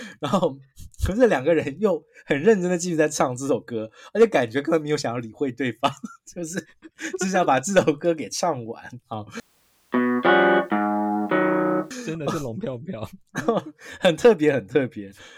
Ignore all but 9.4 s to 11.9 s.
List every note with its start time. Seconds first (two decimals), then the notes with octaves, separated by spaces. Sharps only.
9.94 B2
10.25 F3 G3 C#4 F4 F#4
10.72 G#2
11.31 D#3 F#3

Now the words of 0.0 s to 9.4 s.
然后。可是两个人又很认真的继续在唱这首歌，而且感觉根本没有想要理会对方，就是只想把这首歌给唱完啊！